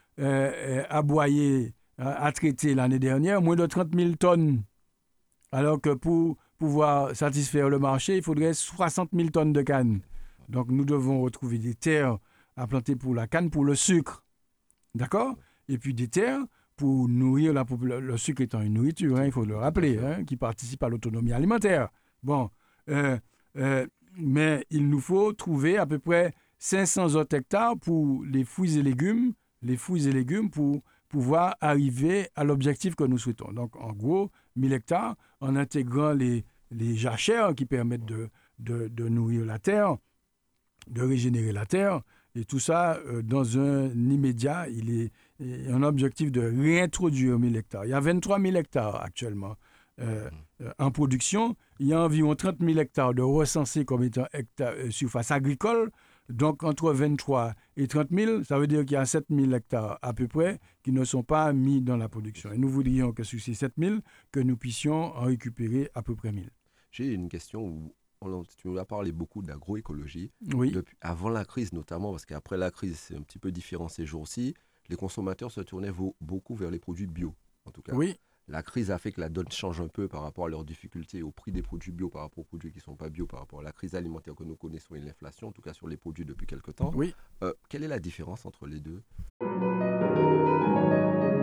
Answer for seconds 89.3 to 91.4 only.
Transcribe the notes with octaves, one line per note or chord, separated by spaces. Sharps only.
A#2 F#3 B4
B4
D#5
F#2 D#3 F#3 A#4
A#4
A#4
B4
G#2 D#3 F#3 G#5
C#5
D#5
D#5
C#3 G#3 D#5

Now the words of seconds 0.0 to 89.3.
euh, a boyé, a, a traité l'année dernière moins de 30 000 tonnes. Alors que pour pouvoir satisfaire le marché, il faudrait 60 000 tonnes de canne. Donc nous devons retrouver des terres à planter pour la canne, pour le sucre. D'accord? Et puis des terres pour nourrir la population. Le sucre étant une nourriture, hein, il faut le rappeler, hein, qui participe à l'autonomie alimentaire. Bon, euh, euh, mais il nous faut trouver à peu près 500 autres hectares pour les fruits et légumes, les fruits et légumes pour pouvoir arriver à l'objectif que nous souhaitons. Donc, en gros, 1000 hectares, en intégrant les, les jachères qui permettent de, de, nourrir la terre, de régénérer la terre, et tout ça euh, dans un immédiat, il est, un objectif de réintroduire 1000 hectares. Il y a 23 000 hectares actuellement euh, euh, en production. Il y a environ 30 000 hectares de recensés comme étant hectares, surface agricole. Donc, entre 23 et 30 000, ça veut dire qu'il y a 7 000 hectares à peu près qui ne sont pas mis dans la production. Et nous voudrions que sur ces 7 000, que nous puissions en récupérer à peu près 1000. J'ai une question où tu nous as parlé beaucoup d'agroécologie. Oui. avant la crise notamment, parce qu'après la crise, c'est un petit peu différent ces jours-ci, les consommateurs se tournaient beaucoup vers les produits bio, en tout cas. Oui. La crise a fait que la donne change un peu par rapport à leurs difficultés au prix des produits bio par rapport aux produits qui ne sont pas bio, par rapport à la crise alimentaire que nous connaissons et l'inflation, en tout cas sur les produits depuis quelque temps. Oui. Euh, quelle est la différence entre les deux?